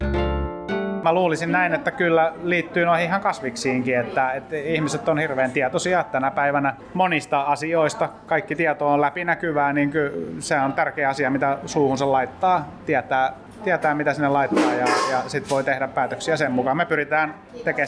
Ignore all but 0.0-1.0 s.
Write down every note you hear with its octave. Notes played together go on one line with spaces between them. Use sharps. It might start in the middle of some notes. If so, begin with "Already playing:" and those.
C#2 A#2 D4
F3 A4 F5
G3 A3 G4 F#5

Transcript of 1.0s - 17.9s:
mä luulisin näin, että kyllä liittyy noihin ihan kasviksiinkin, että, että ihmiset on hirveän tietoisia tänä päivänä monista asioista. Kaikki tieto on läpinäkyvää, niin kyllä se on tärkeä asia, mitä suuhunsa laittaa, tietää tietää, mitä sinne laittaa ja, ja sitten voi tehdä päätöksiä sen mukaan. Me pyritään tekemään